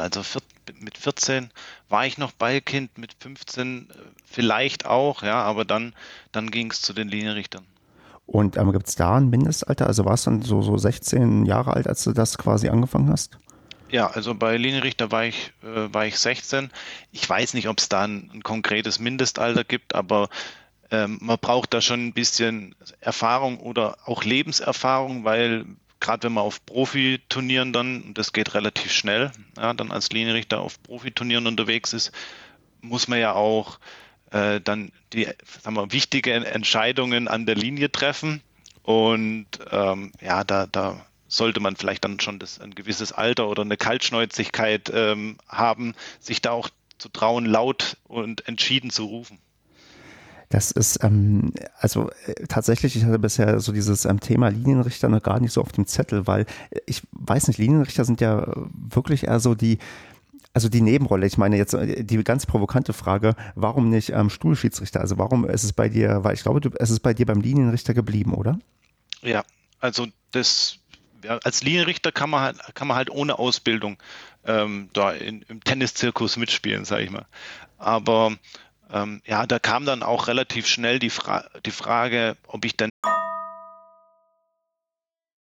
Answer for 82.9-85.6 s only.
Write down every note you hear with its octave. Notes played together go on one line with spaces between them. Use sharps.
E5 B5 D#6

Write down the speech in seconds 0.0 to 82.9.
Also mit 14 war ich noch Ballkind, mit 15 äh, vielleicht auch, ja, aber dann, dann ging es zu den Linienrichtern. Und ähm, gibt es da ein Mindestalter? Also warst du dann so, so 16 Jahre alt, als du das quasi angefangen hast? Ja, also bei Linienrichter war ich, äh, war ich 16. Ich weiß nicht, ob es da ein, ein, konkretes Mindestalter gibt, aber ähm, man braucht da schon ein bisschen Erfahrung oder auch Lebenserfahrung, weil gerade wenn man auf Profiturnieren dann, und das geht relativ schnell, ja, dann als Linienrichter auf Profiturnieren unterwegs ist, muss man ja auch äh, dann die sagen wir, wichtige Entscheidungen an der Linie treffen. Und ähm, ja, da, da sollte man vielleicht dann schon das, ein gewisses Alter oder eine Kaltschnäuzigkeit ähm, haben, sich da auch zu trauen, laut und entschieden zu rufen. Das ist, ähm, also äh, tatsächlich, ich hatte bisher so dieses ähm, Thema Linienrichter noch gar nicht so auf dem Zettel, weil äh, ich weiß nicht, Linienrichter sind ja wirklich eher so die, also die Nebenrolle, ich meine jetzt äh, die ganz provokante Frage, warum nicht ähm, Stuhlschiedsrichter? Also warum ist es bei dir, weil ich glaube, du, es ist bei dir beim Linienrichter geblieben, oder? Ja, also das ja, als Linienrichter kann man halt, kann man halt ohne Ausbildung ähm, da in, im Tenniszirkus mitspielen, sage ich mal. Aber ähm, ja, da kam dann auch relativ schnell die, Fra die Frage, ob ich dann